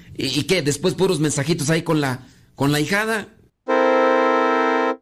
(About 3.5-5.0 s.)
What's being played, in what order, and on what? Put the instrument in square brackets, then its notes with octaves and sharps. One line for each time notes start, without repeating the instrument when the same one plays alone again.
[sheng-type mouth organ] C4 E4 A4 A#4 C5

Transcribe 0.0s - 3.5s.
¿Y, qué? Después puros mensajitos ahí con la, con la hijada.